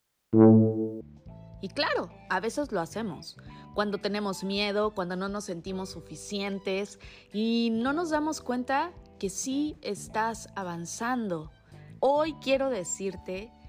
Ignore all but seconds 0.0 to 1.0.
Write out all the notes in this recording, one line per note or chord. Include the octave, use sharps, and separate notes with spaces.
A2